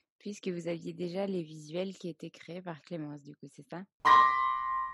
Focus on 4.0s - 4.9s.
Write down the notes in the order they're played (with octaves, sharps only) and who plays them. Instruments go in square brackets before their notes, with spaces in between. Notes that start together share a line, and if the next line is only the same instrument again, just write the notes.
[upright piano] B5 C6 D6 A#6 B6